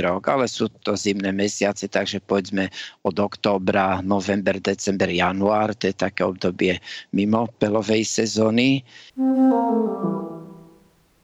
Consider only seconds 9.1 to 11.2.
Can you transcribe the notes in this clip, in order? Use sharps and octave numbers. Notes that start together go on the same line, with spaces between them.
C4
C4
A#3
A3
G3
E3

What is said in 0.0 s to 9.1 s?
rok, ale sú to zimné mesiace, takže povedzme od októbra, november, december, január, to je také obdobie mimo pelovej sezóny